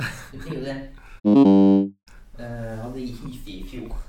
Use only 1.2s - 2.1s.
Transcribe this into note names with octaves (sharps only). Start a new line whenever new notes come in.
G#2
C#3
G2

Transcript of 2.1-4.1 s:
Uh, hadde i Hifi i fjor.